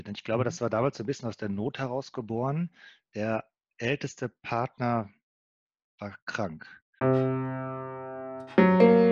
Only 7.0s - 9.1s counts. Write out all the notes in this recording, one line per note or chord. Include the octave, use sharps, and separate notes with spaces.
C3
F#3
A#3